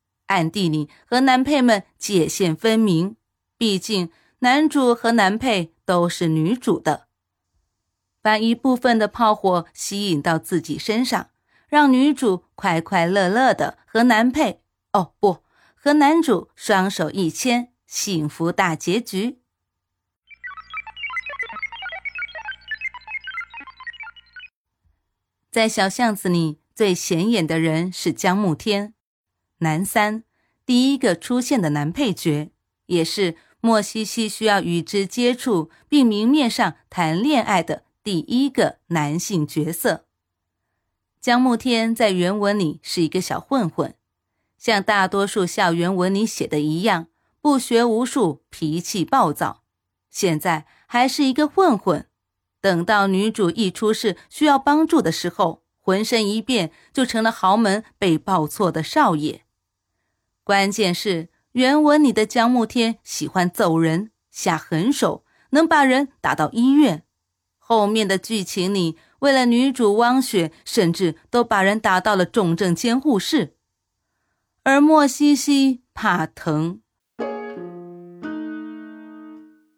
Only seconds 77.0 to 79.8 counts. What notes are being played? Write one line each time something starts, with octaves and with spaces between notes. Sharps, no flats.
A#3 G#4 C#5
F3
A3 D#4 F#6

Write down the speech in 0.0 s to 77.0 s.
暗地里和男配们界限分明。毕竟男主和男配都是女主的，把一部分的炮火吸引到自己身上，让女主快快乐乐的和男配哦不，和男主双手一牵，幸福大结局。在小巷子里最显眼的人是江慕天，男三，第一个出现的男配角，也是莫西西需要与之接触并明面上谈恋爱的第一个男性角色。江慕天在原文里是一个小混混，像大多数校园文里写的一样，不学无术，脾气暴躁，现在还是一个混混。等到女主一出事需要帮助的时候，浑身一变就成了豪门被抱错的少爷。关键是原文里的江慕天喜欢揍人、下狠手，能把人打到医院。后面的剧情里，为了女主汪雪，甚至都把人打到了重症监护室。而莫西西怕疼，